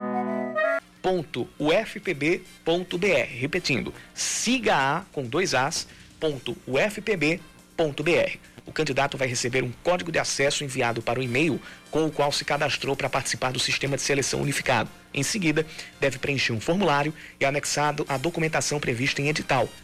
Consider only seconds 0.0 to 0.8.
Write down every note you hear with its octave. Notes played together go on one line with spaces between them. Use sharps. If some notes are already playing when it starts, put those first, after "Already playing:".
Already playing: B2 G#3 B3
F#5
E5
D#5
C#4 E5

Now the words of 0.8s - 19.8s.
ponto ufpb.br. Repetindo, sigaa com dois As, ponto ufpb.br. O candidato vai receber um código de acesso enviado para o e-mail com o qual se cadastrou para participar do sistema de seleção unificado. Em seguida, deve preencher um formulário e anexado a documentação prevista em edital.